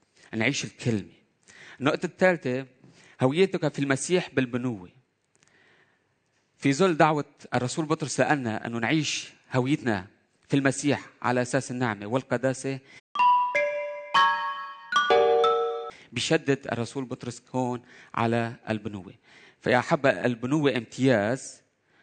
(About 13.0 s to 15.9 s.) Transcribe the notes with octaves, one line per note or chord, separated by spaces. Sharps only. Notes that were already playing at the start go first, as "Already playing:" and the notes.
B5 D6
D5 C7 D7
A#5 C#6 E6 G#6 A#6 G7
D6 F#6
G4 G#4 A#4 D5 F#5 G#5
E6